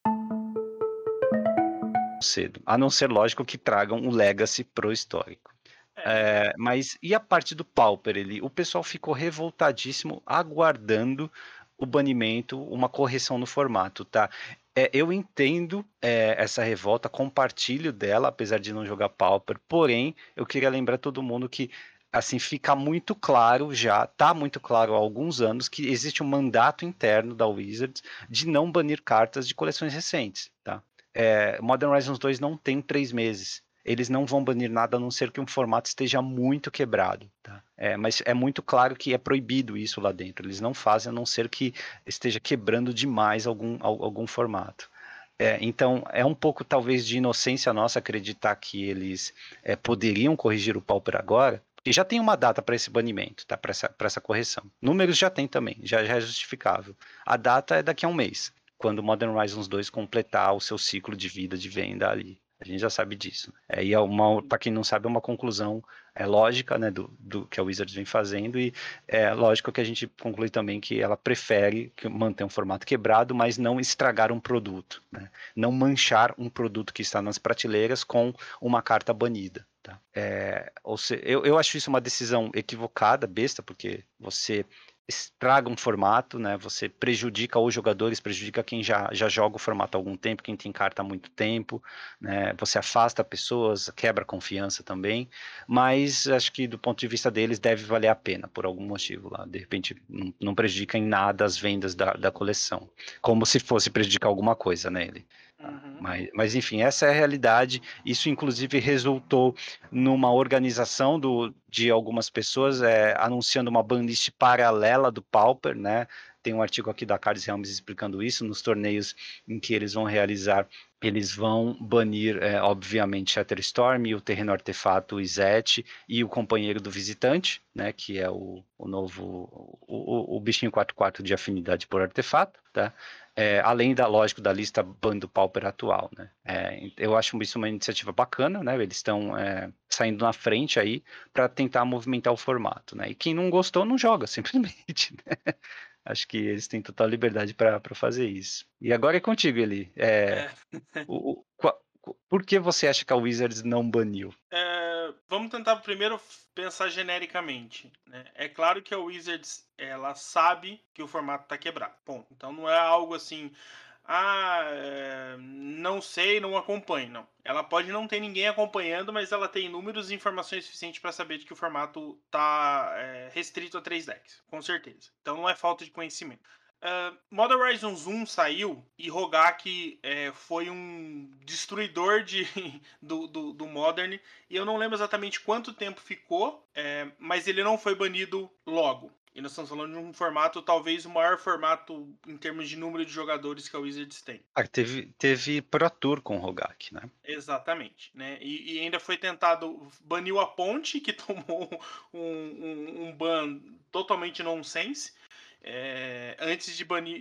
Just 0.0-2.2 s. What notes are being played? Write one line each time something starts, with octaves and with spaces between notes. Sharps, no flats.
A3 A5
A3
A4
A4
A4
C5
A3 D#5
E5
E4 F#5
A3
F#5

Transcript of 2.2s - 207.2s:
cedo. A não ser, lógico, que tragam o Legacy pro histórico. É. É, mas e a parte do Pauper? Ele, o pessoal ficou revoltadíssimo aguardando o banimento, uma correção no formato, tá? É, eu entendo é, essa revolta, compartilho dela, apesar de não jogar Pauper, porém, eu queria lembrar todo mundo que assim fica muito claro já, tá muito claro há alguns anos que existe um mandato interno da Wizards de não banir cartas de coleções recentes, tá? É, Modern Horizons 2 não tem três meses. Eles não vão banir nada a não ser que um formato esteja muito quebrado. Tá? É, mas é muito claro que é proibido isso lá dentro. Eles não fazem a não ser que esteja quebrando demais algum, algum formato. É, então, é um pouco talvez de inocência nossa acreditar que eles é, poderiam corrigir o Pauper agora, porque já tem uma data para esse banimento, tá? para essa, essa correção. Números já tem também, já, já é justificável. A data é daqui a um mês quando Modern Horizons 2 completar o seu ciclo de vida de venda ali. A gente já sabe disso. É, e é uma, para quem não sabe, é uma conclusão é lógica, né, do, do que a Wizards vem fazendo e é lógico que a gente conclui também que ela prefere que manter um formato quebrado, mas não estragar um produto, né, não manchar um produto que está nas prateleiras com uma carta banida. Tá? É, ou seja, eu, eu acho isso uma decisão equivocada, besta, porque você estraga um formato, né? Você prejudica os jogadores, prejudica quem já, já joga o formato há algum tempo, quem tem carta há muito tempo, né? Você afasta pessoas, quebra confiança também, mas acho que do ponto de vista deles deve valer a pena por algum motivo lá. De repente não, prejudica em nada as vendas da, da coleção, como se fosse prejudicar alguma coisa nele. Uhum. Mas, mas enfim, essa é a realidade. Isso inclusive resultou numa organização do, de algumas pessoas é, anunciando uma banlist paralela do Pauper, né? Tem um artigo aqui da Cards Helms explicando isso nos torneios em que eles vão realizar. Eles vão banir, é, obviamente, Shatterstorm, o Terreno Artefato, Izete e o Companheiro do Visitante, né, que é o, o novo, o, o, o bichinho 4-4 de afinidade por artefato, tá? É, além da, lógico, da lista bando pauper atual, né? É, eu acho isso uma iniciativa bacana, né? Eles estão é, saindo na frente aí para tentar movimentar o formato, né? E quem não gostou não joga, simplesmente. Né? Acho que eles têm total liberdade para fazer isso. E agora é contigo, Eli. É, é. o, o, por que você acha que a Wizards não baniu? É, vamos tentar primeiro pensar genericamente. Né? É claro que a Wizards ela sabe que o formato está quebrado. Bom, então não é algo assim. ah, é, não sei, não acompanho. Não. Ela pode não ter ninguém acompanhando, mas ela tem números e informações suficientes para saber de que o formato está é, restrito a três decks, com certeza. Então não é falta de conhecimento. Uh, Modern Horizons 1 saiu e Rogak é, foi um destruidor de, do, do, do, Modern. E eu não lembro exatamente quanto tempo ficou, é, mas ele não foi banido logo. E nós estamos falando de um formato, talvez o maior formato em termos de número de jogadores que a Wizards tem. Ah, teve, teve Pro Tour com o Rogak, né? Exatamente. Né? E, e, ainda foi tentado. Baniu a Ponte, que tomou um, um, um ban totalmente nonsense é, antes de, banir,